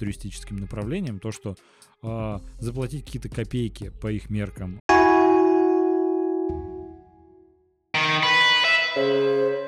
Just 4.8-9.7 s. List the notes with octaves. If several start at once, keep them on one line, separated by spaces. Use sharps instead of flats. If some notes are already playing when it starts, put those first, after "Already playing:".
E4 F#4 G#5
D#3
B4
E5
C#3 C5